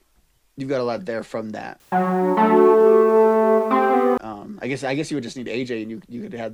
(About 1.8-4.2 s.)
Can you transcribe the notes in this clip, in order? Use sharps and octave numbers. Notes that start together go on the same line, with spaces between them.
F#3
D4
A3
F#4
G4
A4
G4
C4 G4
B3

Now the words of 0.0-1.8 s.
you've got a lot there from that.